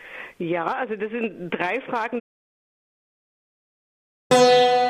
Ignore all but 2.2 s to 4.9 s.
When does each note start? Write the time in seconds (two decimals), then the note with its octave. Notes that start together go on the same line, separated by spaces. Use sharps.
4.31 B3